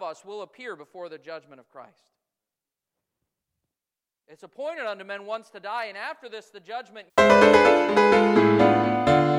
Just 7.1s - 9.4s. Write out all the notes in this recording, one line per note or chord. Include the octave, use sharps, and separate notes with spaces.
G#3 C5 E5
B4 D5
D4 A4 C5
G#4 B4
D4 F4 A4
G#3
G#4 B4
G#3 F4 A4
A2 E4 G#4
B3 D4 F4
B3
D3 D4 F4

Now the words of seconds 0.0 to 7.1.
us will appear before the judgment of Christ. It's appointed unto men once to die, and after this, the judgment.